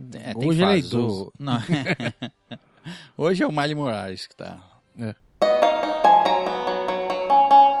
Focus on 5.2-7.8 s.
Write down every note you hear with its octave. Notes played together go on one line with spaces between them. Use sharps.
B3 D#5
D#4 F5
D#4
F3 G#5
F#3 A#5
B3
F#3
F#3
F#3
C#4
C#4